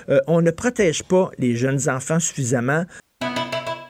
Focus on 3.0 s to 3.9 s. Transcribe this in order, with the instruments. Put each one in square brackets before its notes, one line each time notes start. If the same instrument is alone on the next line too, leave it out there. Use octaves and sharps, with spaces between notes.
[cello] B3 [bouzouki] E4
[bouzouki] E4
E4
E4